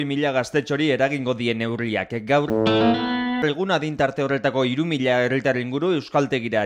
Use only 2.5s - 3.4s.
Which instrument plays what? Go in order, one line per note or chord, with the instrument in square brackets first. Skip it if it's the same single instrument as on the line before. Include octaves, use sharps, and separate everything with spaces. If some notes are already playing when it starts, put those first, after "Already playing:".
Already playing: [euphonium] A2
[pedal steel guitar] A3
A#3
B3